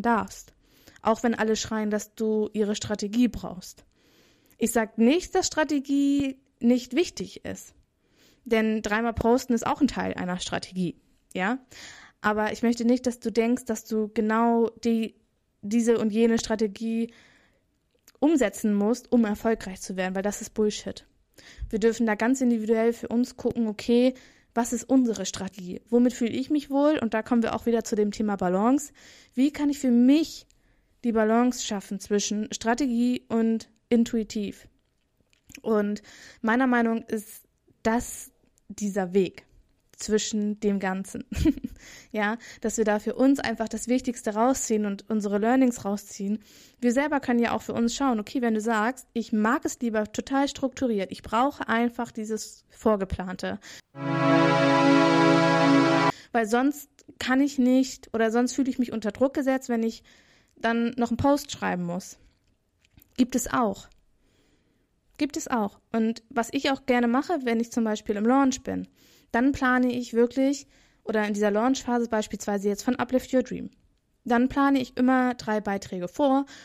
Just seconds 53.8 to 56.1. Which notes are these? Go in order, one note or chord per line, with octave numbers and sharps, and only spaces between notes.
C#3 E3 C#4 E4
C#4 E4
E4 G4